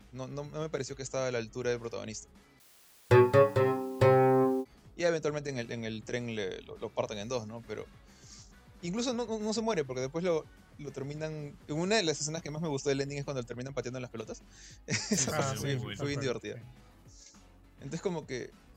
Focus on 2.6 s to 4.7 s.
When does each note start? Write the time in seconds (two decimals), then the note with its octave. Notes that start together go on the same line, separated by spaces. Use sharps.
3.11 B2
3.33 C#3
3.56 C3
4.01 C3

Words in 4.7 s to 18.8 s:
Y eventualmente en el, en el tren le, lo, lo parten en dos, ¿no? Pero incluso no, no- se muere porque después lo, lo terminan... Una de las escenas que más me gustó del ending es cuando terminan pateando en las pelotas. Esa Ah, fue, bueno. fue bien divertida. Entonces como que,